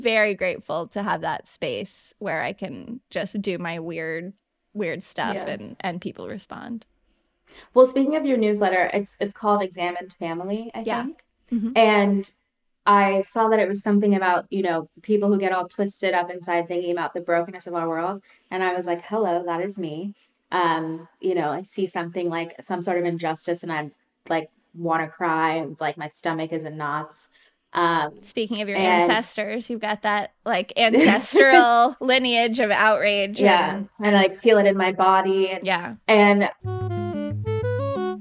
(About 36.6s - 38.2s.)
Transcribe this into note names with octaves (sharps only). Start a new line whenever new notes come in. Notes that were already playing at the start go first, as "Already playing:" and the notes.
G#2 F#4
G#2
F4
G#3
G#3 D4
G#2
G#2 A4
G#2 B4
C#4 C#5
G#3 F#4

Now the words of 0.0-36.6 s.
very grateful to have that space where I can just do my weird, weird stuff yeah. and and people respond. Well, speaking of your newsletter, it's it's called Examined Family, I yeah. think, mm-hmm. and I saw that it was something about, you know, people who get all twisted up inside thinking about the brokenness of our world. And I was like, hello, that is me. Um, you know, I see something like some sort of injustice and I like want to cry like my stomach is in knots. Um, Speaking of your and, ancestors, you've got that like ancestral lineage of outrage. Yeah. And, and like feel it in my body. And, yeah. And